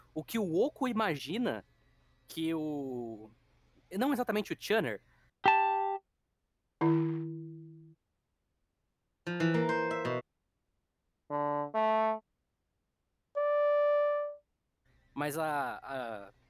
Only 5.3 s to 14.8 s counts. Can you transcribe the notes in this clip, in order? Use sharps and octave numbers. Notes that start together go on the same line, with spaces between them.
G4 A5
D#3 E4
F3
E3
A#3
C5
E5
B2
D3
A3
D5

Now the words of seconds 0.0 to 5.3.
O que o Oco imagina que o. Não exatamente o Channer,